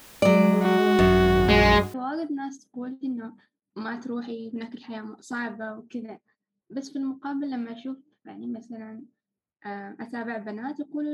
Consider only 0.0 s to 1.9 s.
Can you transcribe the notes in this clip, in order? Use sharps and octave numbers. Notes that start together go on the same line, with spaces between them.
F#3 G#3 D5
F#4
G#1 F#2
A#1 G#3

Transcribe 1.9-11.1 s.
واجد ناس تقول إنه ما تروحي هناك الحياة صعبة وكذا بس في المقابل لما أشوف يعني مثلا أتابع بنات يقولوا